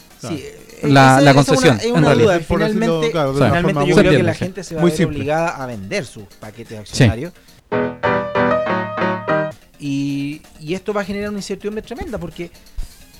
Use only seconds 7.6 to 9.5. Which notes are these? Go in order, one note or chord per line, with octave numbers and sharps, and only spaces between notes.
E2 B2 G#3
E2 B2 G3 D5
E2 B2 G3 D5
D#5
A2 F#3
A2 F#3
D#3 G3 D#5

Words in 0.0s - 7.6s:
Claro. Sí, La- la es concesión, una- Es en una, duda. Por decirlo, Finalmente, claro, finalmente yo creo que la sí. gente se va a ver obligada a vender sus paquetes accionarios.